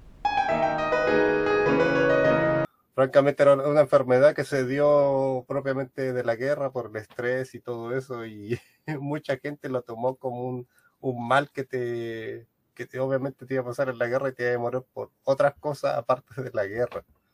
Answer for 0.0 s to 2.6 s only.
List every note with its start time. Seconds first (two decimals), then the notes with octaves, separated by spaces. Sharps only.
0.25 G#5
0.37 G5
0.48 D#3 A#3 D#4 E5
0.62 G5
0.78 D#5
0.92 B4
1.07 D#3 A#3 D#4 G#4
1.46 G#4
1.66 C#3 E3 A#3 C#4 B4
1.80 B4
1.95 C#5
2.09 D#5
2.24 C#3 E3 A#3 C#4 D#5